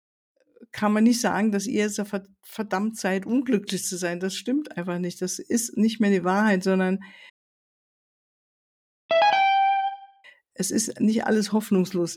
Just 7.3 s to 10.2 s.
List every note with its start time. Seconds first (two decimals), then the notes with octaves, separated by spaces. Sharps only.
9.11 E5
9.22 G#5
9.33 G5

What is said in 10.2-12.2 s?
es ist nicht alles hoffnungslos.